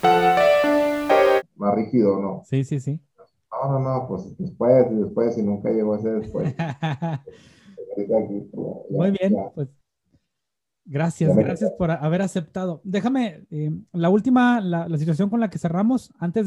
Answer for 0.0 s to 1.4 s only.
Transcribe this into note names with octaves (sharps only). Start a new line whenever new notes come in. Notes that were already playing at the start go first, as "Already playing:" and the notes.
F3 A4 F#5
D5 E5
D4
G4 A#4 C5 C#5 D#5 G5